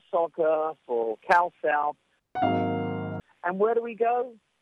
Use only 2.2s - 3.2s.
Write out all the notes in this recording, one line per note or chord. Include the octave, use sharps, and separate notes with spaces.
F#5
G#1 G#2 D#3 F#3 A#3 F5